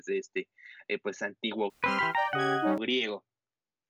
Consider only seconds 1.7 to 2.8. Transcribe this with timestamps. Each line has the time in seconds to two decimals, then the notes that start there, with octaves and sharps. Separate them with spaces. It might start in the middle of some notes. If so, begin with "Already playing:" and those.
1.84 G3 C4 B4 C6 F6
1.99 E3 G4 B5
2.15 D5 G5 A#5
2.33 C#3 G4 D#5 F#5 G#6
2.62 G3 C#4 D#4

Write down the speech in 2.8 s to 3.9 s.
griego.